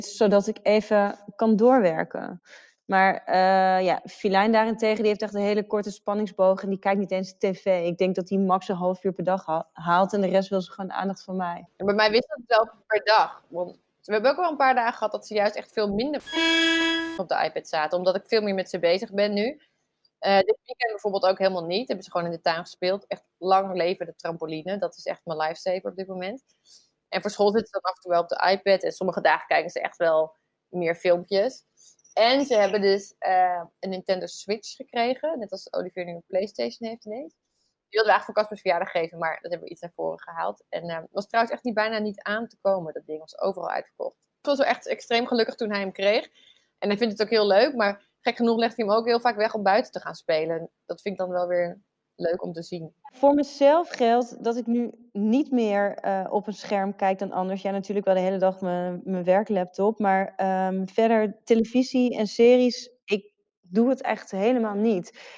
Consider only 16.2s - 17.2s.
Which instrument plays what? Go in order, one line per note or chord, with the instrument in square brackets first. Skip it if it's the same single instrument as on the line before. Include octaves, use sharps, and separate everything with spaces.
[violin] E4 G#6